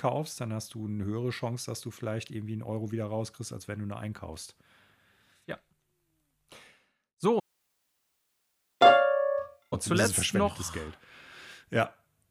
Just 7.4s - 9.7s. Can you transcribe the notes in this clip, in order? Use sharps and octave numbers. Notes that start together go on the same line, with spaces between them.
C#5 D5 F5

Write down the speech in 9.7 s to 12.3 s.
und zuletzt noch. Ja.